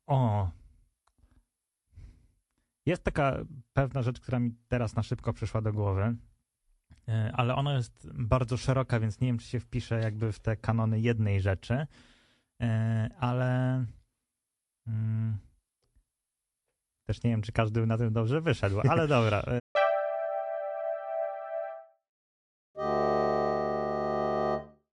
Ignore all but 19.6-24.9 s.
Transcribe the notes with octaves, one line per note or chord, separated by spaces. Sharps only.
D5 E5 G5
D2 D3 G4 D#5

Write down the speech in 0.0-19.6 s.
O... Jest taka pewna rzecz, która mi teraz na szybko przyszła do głowy, e, ale ona jest bardzo szeroka, więc nie wiem, czy się wpisze jakby w te kanony jednej rzeczy, e, ale... mm, też nie wiem, czy każdy na tym dobrze wyszedł, ale dobra.